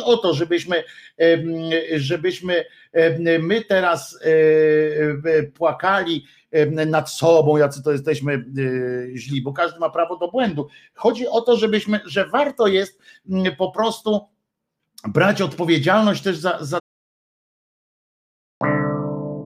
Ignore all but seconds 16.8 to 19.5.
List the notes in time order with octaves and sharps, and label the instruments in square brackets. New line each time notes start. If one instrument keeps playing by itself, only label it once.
[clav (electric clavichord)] C2 D3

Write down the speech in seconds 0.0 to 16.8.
o to, żebyśmy, żebyśmy my teraz płakali nad sobą, jacy to jesteśmy źli, bo każdy ma prawo do błędu. Chodzi o to, żebyśmy, że warto jest po prostu brać odpowiedzialność też za, za